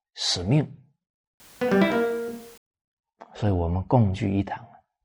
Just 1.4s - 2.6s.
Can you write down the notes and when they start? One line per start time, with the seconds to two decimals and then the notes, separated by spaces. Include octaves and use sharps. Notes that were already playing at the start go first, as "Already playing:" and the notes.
1.61 B3
1.71 G3
1.82 E4
1.92 A#3